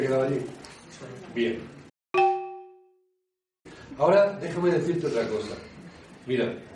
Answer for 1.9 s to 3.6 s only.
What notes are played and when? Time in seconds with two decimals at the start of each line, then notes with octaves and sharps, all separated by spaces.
2.14 F#4 G5